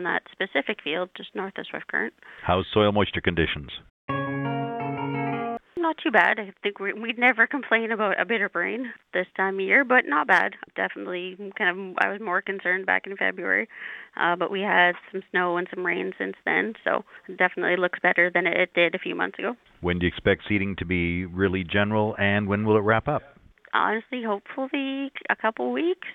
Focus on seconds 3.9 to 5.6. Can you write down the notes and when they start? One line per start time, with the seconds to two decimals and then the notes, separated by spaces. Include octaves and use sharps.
4.09 C#3 C#5
4.27 C#3
4.45 A#3 A#4
4.63 A#3
4.80 C#3 A4
4.97 C#3 A#4
5.14 A#3 A4
5.27 G4
5.33 A#3 G#4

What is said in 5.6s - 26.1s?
Not too bad. I think we, would never complain about a bit of rain this time of year, but not bad. Definitely, kind of. I was more concerned back in February, uh, but we had some snow and some rain since then, so it definitely looks better than it did a few months ago. When do you expect seeding to be really general, and when will it wrap up? Honestly, hopefully a couple weeks.